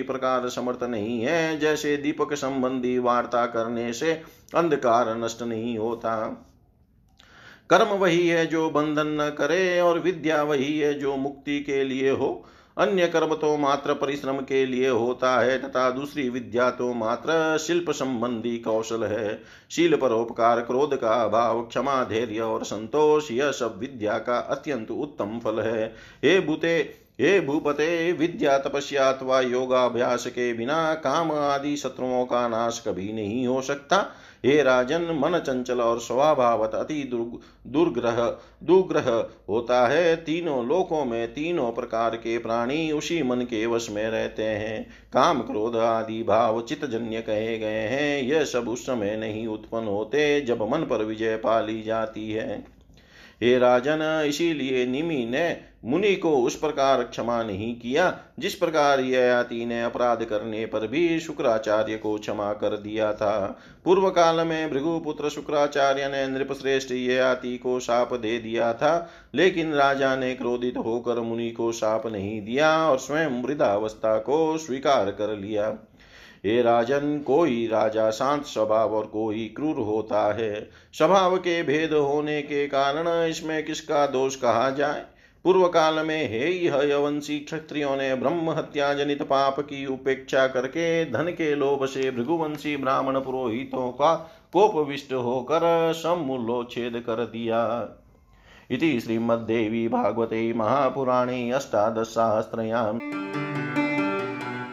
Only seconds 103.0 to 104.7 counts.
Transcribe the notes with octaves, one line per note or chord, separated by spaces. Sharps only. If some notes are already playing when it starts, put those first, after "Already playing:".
Already playing: D4
G3
D3
B2
D4
G3
B2
B2